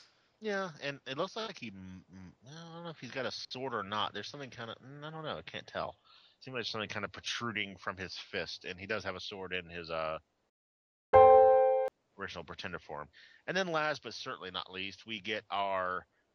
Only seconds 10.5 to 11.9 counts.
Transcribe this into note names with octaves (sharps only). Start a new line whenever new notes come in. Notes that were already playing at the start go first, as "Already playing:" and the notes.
A4 C5 G5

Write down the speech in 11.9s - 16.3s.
original pretender form. And then last but certainly not least, we get our